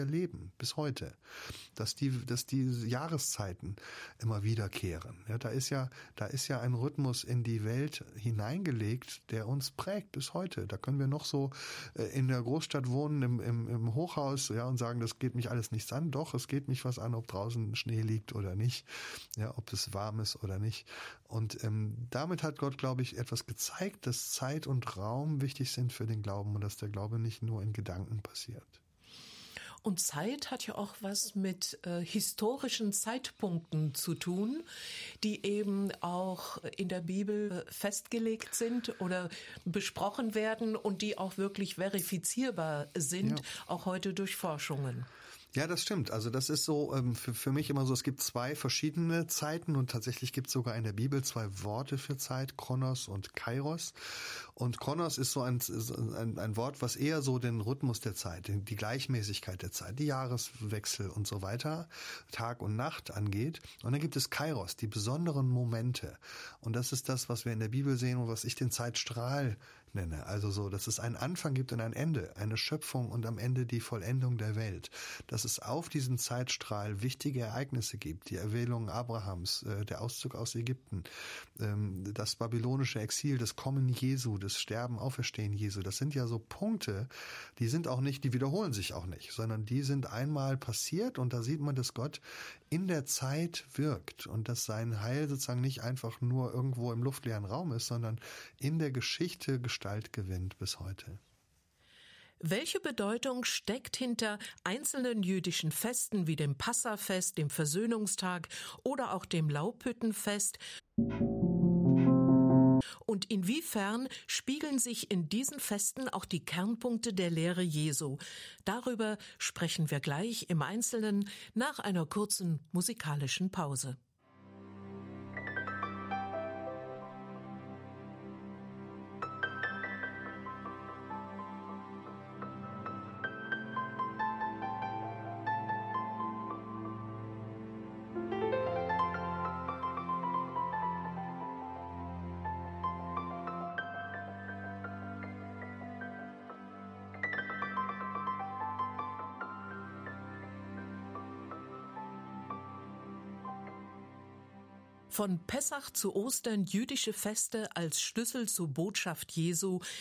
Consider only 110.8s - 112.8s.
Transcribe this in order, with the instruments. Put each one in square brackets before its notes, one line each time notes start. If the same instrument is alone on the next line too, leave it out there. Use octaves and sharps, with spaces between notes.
[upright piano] A1
A1
F3
F3
C3
C4
C3
C3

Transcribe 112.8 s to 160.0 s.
und inwiefern spiegeln sich in diesen Festen auch die Kernpunkte der Lehre Jesu? Darüber sprechen wir gleich im Einzelnen nach einer kurzen musikalischen Pause. Von Pessach zu Ostern jüdische Feste als Schlüssel zur Botschaft Jesu.